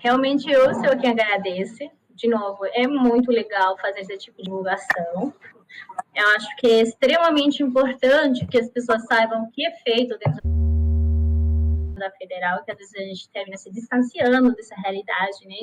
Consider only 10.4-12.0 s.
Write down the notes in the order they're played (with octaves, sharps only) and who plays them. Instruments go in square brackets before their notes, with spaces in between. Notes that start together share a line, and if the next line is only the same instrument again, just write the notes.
[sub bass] D#2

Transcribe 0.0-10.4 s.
Realmente eu sou quem agradece. De novo, é muito legal fazer esse tipo de divulgação. Eu acho que é extremamente importante que as pessoas saibam o que é feito dentro